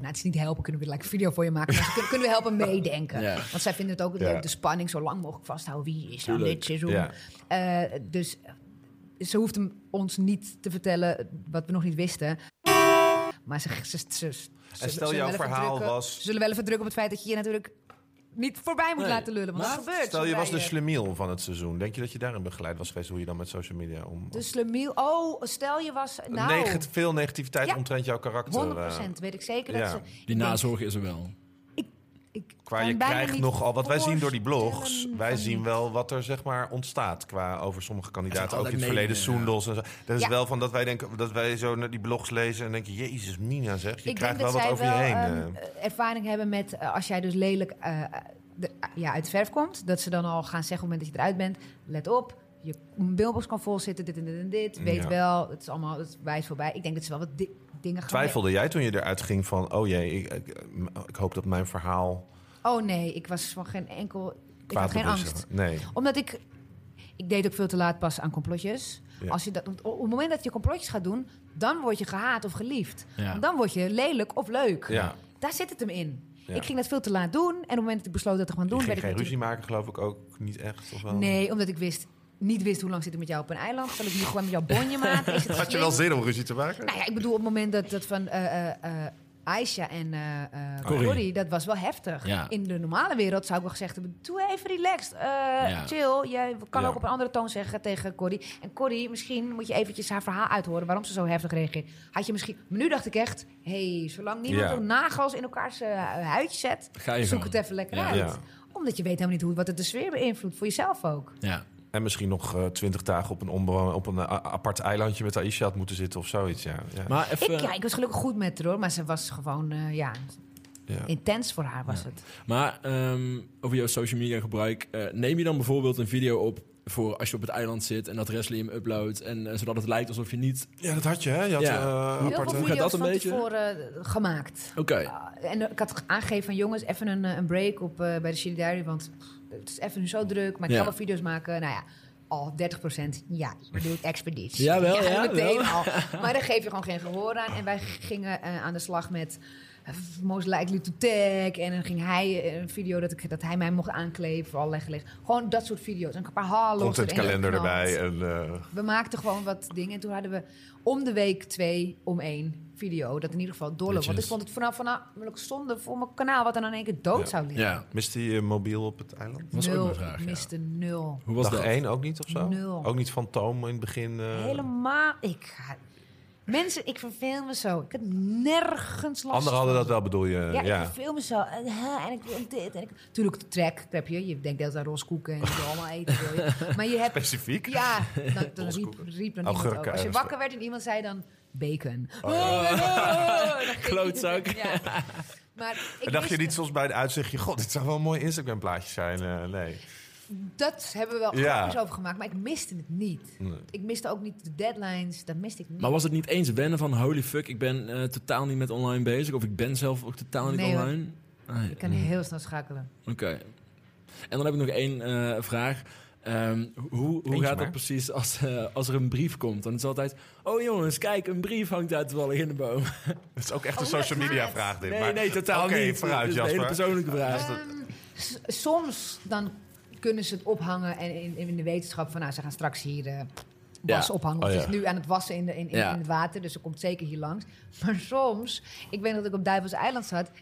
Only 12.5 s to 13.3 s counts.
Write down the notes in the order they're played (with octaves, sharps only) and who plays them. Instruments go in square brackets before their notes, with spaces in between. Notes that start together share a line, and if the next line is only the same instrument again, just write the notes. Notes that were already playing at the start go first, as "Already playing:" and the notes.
[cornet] E4 [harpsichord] F#4 G4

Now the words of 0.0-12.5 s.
Nou, het is niet helpen, kunnen we like, een video voor je maken. Maar kunnen, kunnen we helpen meedenken? Ja. Want zij vinden het ook leuk, de spanning zo lang mogelijk vasthouden. Wie is nou dit seizoen? Eh, dus ze hoeft hem ons niet te vertellen wat we nog niet wisten.